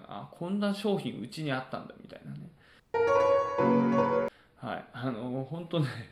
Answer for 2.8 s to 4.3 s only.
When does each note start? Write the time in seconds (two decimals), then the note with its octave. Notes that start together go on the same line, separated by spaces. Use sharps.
2.94 A#4
3.07 C#5
3.15 B4
3.20 C#5
3.58 C#3 F#3 A#3 B4
3.92 C#5
3.98 B4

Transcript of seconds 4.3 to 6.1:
はい。あの本当ね